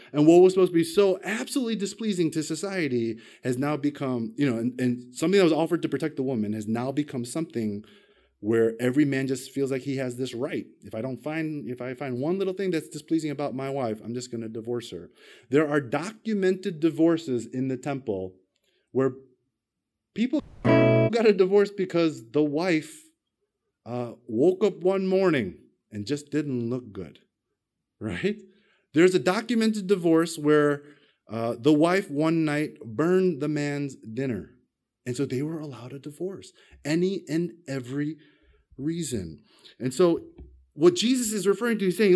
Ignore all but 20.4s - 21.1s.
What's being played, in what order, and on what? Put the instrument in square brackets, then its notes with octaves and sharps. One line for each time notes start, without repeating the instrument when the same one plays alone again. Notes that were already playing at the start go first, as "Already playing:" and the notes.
[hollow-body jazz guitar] B2 A3 C#4 E4